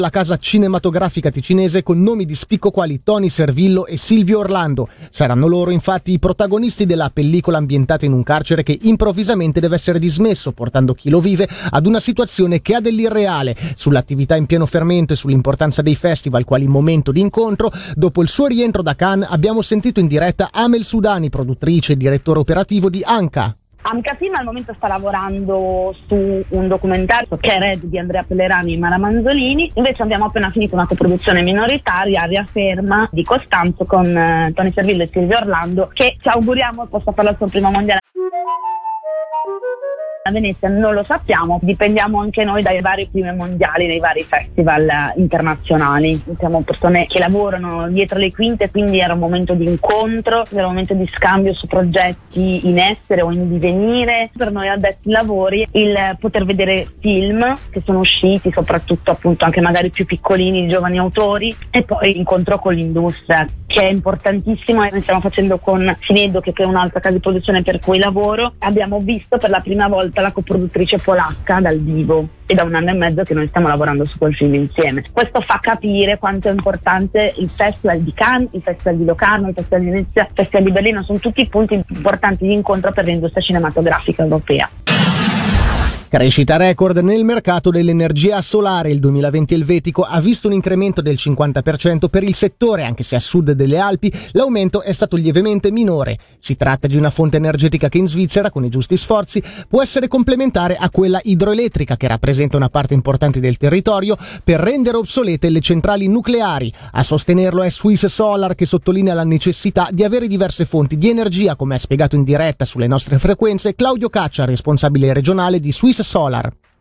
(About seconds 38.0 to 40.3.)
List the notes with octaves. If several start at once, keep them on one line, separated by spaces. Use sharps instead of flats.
F#4
F5
B5
A5
A5
D#5
A#5
G4
B4
C#5
D#5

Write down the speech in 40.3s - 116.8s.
a Venezia, non lo sappiamo, dipendiamo anche noi dai vari primi mondiali, nei vari festival eh, internazionali. Siamo persone che lavorano dietro le quinte, quindi era un momento di incontro, era un momento di scambio su progetti in essere o in divenire. Per noi addetti lavori il poter vedere film che sono usciti, soprattutto appunto anche magari più piccolini, giovani autori, e poi incontro con l'industria che è importantissimo e noi stiamo facendo con Finedo che è un'altra casa di produzione per cui lavoro. Abbiamo visto per la prima volta la coproduttrice polacca dal vivo e da un anno e mezzo che noi stiamo lavorando su quel film insieme. Questo fa capire quanto è importante il Festival di Cannes, il Festival di Locarno, il Festival di Venezia, il Festival di Berlino, sono tutti punti importanti di incontro per l'industria cinematografica europea. Crescita record nel mercato dell'energia solare. Il 2020 elvetico ha visto un incremento del 50% per il settore, anche se a sud delle Alpi l'aumento è stato lievemente minore. Si tratta di una fonte energetica che in Svizzera, con i giusti sforzi, può essere complementare a quella idroelettrica che rappresenta una parte importante del territorio per rendere obsolete le centrali nucleari. A sostenerlo è Swiss Solar che sottolinea la necessità di avere diverse fonti di energia, come ha spiegato in diretta sulle nostre frequenze Claudio Caccia, responsabile regionale di Swiss Solar.